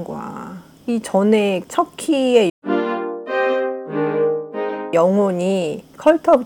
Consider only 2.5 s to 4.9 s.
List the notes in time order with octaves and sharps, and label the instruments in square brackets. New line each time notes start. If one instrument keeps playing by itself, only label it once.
[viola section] G3 A#3 D4 F4
C4 G4 C5 D#5
D#3 G#3 D4
G#3 C4 D#4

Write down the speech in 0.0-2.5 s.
거야. 이 전에 척키의